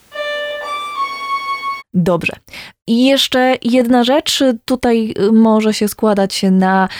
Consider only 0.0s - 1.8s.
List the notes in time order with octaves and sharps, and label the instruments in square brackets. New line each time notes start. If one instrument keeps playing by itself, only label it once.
[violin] D5
D6
C#6